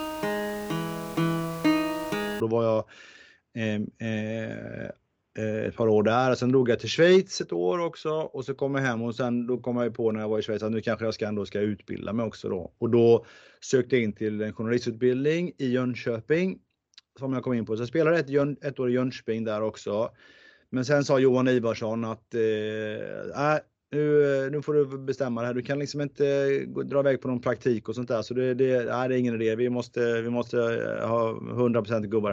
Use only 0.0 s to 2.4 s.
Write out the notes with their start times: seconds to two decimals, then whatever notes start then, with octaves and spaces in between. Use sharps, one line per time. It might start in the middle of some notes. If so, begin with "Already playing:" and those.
Already playing: D#4
0.23 G#3
0.70 E3
1.17 E3
1.64 D#4
2.12 G#3